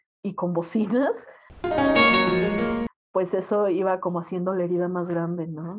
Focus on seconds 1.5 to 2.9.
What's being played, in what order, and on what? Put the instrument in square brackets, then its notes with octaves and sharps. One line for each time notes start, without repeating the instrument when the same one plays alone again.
[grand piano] F4
D#4
C#4
D#4
[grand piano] A#3 [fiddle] C#5
[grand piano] F#3
F3
G#3
A#3